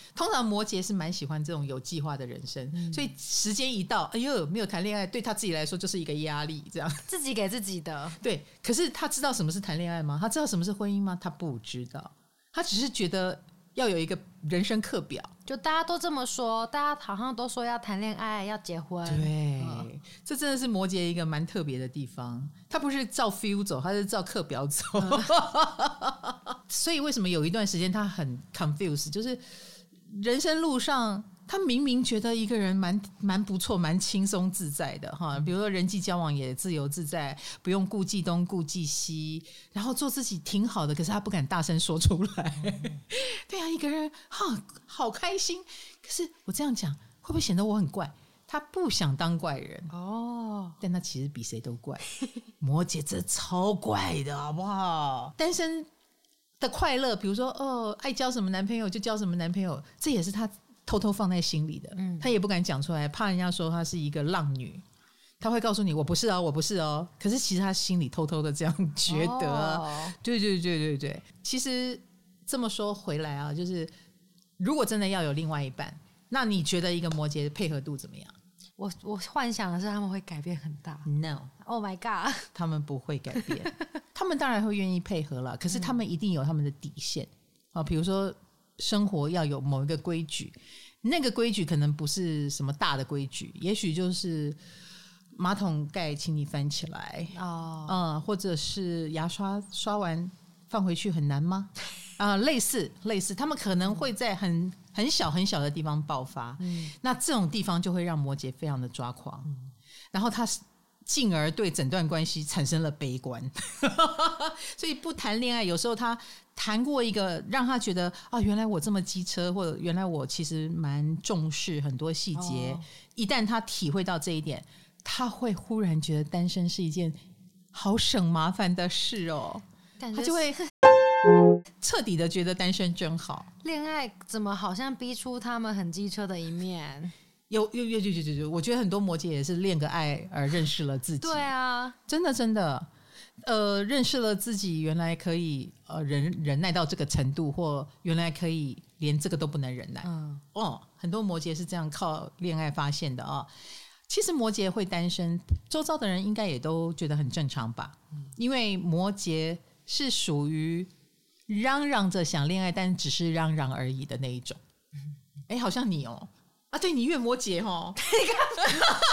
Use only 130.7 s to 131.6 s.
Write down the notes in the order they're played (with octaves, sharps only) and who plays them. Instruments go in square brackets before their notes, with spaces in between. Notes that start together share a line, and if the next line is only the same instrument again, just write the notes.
[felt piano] C5 A5
[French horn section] F3 G#4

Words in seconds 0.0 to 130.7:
通常摩羯是蛮喜欢这种有计划的人生，嗯、所以时间一到，哎呦，没有谈恋爱，对他自己来说就是一个压力，这样自己给自己的。对，可是他知道什么是谈恋爱吗？他知道什么是婚姻吗？他不知道，他只是觉得。要有一个人生课表，就大家都这么说，大家好像都说要谈恋爱、要结婚。对，嗯、这真的是摩羯一个蛮特别的地方。他不是照 feel 走，他是照课表走。嗯、 所以为什么有一段时间他很 confused，就是 人生路上。他明明觉得一个人蛮蛮不错，蛮轻松自在的哈，比如说人际交往也自由自在，不用顾忌东顾忌西，然后做自己挺好的，可是他不敢大声说出来。对啊，一个人哈好开心，可是我这样讲会不会显得我很怪？他不想当怪人哦，但他其实比谁都怪。摩羯这超怪的好不好？单身的快乐，比如说哦，爱交什么男朋友就交什么男朋友，这也是他。偷偷放在心里的，嗯，他也不敢讲出来，怕人家说他是一个浪女。他会告诉你，我不是哦，我不是哦。可是其实他心里偷偷的这样觉得。哦、对对对对对。其实这么说回来啊，就是如果真的要有另外一半，那你觉得一个摩羯的配合度怎么样？我我幻想的是他们会改变很大。No，Oh my God，他们不会改变。他们当然会愿意配合了，可是他们一定有他们的底线啊，比如说。生活要有某一个规矩，那个规矩可能不是什么大的规矩，也许就是马桶盖，请你翻起来。哦，嗯，或者是牙刷刷完放回去很难吗？啊、呃，类似类似，他们可能会在很很小很小的地方爆发，嗯，那这种地方就会让摩羯非常的抓狂，嗯、然后他进而对整段关系产生了悲观，所以不谈恋爱，有时候他。谈过一个让他觉得啊，原来我这么机车，或者原来我其实蛮重视很多细节。哦、一旦他体会到这一点，他会忽然觉得单身是一件好省麻烦的事哦。他就会